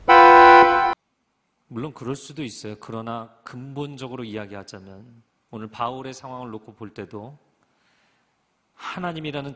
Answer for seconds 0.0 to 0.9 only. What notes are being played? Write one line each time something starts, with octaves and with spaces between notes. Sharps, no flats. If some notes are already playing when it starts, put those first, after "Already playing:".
F4 B4 F#5 G5 B5 E6